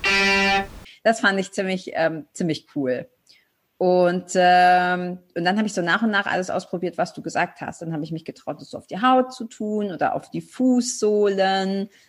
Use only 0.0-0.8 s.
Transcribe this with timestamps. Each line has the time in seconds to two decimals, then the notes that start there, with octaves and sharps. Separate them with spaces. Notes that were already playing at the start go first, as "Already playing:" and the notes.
0.05 G3 G4